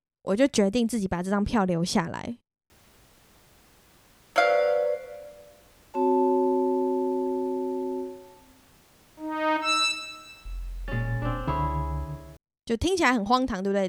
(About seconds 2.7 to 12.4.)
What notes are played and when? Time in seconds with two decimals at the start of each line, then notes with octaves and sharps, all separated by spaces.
4.36 F#3 B4 C5 D5 F5
5.94 C4 F#4 C#5 A5
9.20 D#4
9.62 E6
10.45 F1
10.88 A#2 G#3 C#4 A6
11.22 E1 C4 D4
11.47 C#2 D3 E4 G#4 C#5